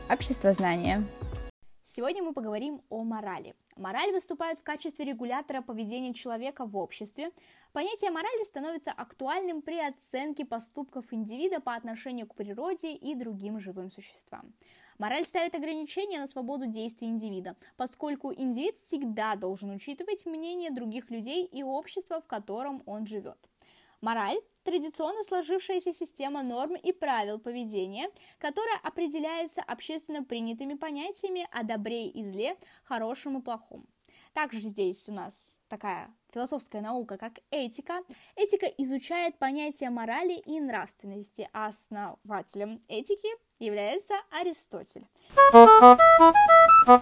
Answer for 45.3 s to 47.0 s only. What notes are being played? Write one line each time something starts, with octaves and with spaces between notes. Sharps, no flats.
C#5
A#3
A4
B3
E5
E4
G#5
E5
E6
B3